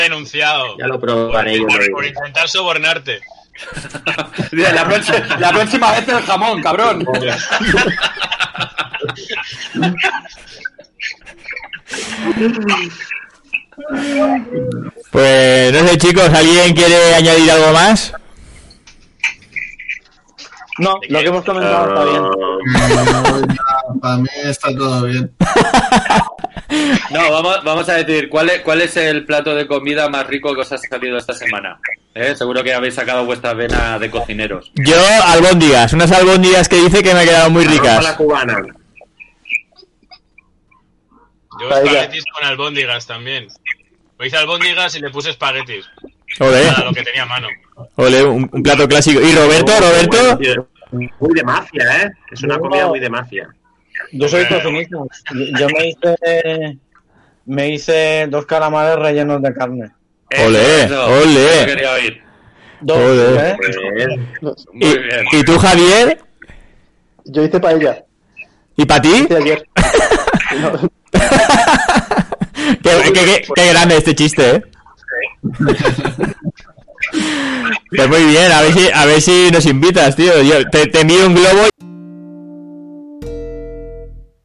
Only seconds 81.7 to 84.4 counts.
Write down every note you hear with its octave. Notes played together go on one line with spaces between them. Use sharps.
F3 D4
E1 A#4 E5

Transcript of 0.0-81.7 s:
denunciado. Ya lo probaré yo. Por, lo digo. por intentar sobornarte. La, próxima, la próxima vez el jamón, cabrón. Pues no sé, chicos, ¿alguien quiere añadir algo más? No, lo que hemos comentado está bien. no, ya, para mí está todo bien. No, vamos, vamos a decir, ¿cuál es, ¿cuál es el plato de comida más rico que os ha salido esta semana? ¿Eh? Seguro que habéis sacado vuestra vena de cocineros. Yo, albóndigas, unas albóndigas que dice que me quedaron muy a la ricas. cubana. Yo espaguetis con albóndigas también. Me hice albóndigas y le puse espaguetis. Ole, Para lo que tenía a mano. Ole, un, un plato clásico. ¿Y Roberto, Roberto? Muy de mafia, ¿eh? Es una comida muy de mafia. Yo soy cocinista. Yo- Yo me hice, me hice dos calamares rellenos de carne. Ole, ole. eso quería oír. Dos. ¿eh? Muy ¿Y, bien. y tú, Javier? Yo hice paella. ¿Y para ti? Ayer. Qué- qué- qué grande este chiste, ¿eh? Pues muy bien, a ver si, a ver si nos invitas, tío. Yo te, te envío un globo